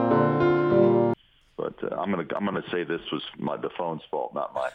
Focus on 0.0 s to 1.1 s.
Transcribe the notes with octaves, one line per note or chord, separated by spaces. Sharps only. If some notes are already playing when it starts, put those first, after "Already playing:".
Already playing: A#2 C4 F4
D3
F4
A#2 G3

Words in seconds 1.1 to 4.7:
but uh, I'm gonna I'm gonna say this was my the phone's fault, not mine.